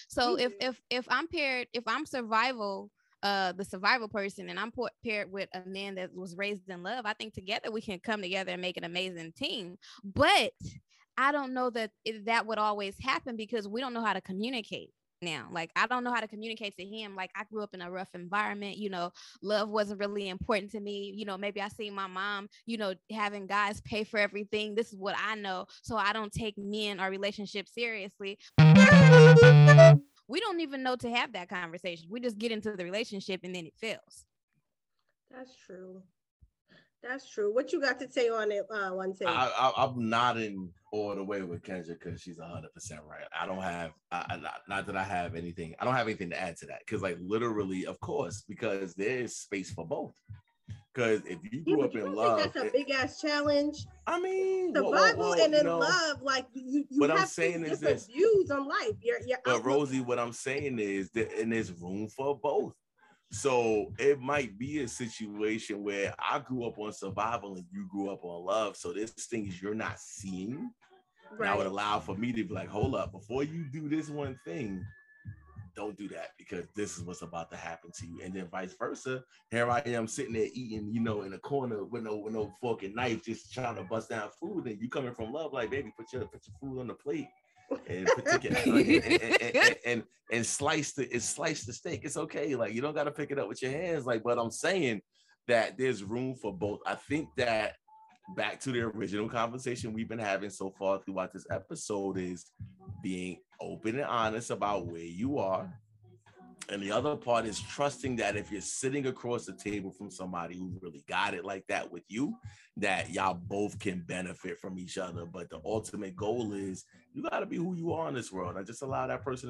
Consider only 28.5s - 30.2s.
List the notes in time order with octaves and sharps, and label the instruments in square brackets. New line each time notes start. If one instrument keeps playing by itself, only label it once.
[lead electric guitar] D#3
[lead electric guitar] G3 [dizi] C5
[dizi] D5
[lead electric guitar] F3 [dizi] C#5
[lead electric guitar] D#3 [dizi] C5
[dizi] B4
A#4
B4
A#4
[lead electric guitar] D3 [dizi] B4
[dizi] D5
E5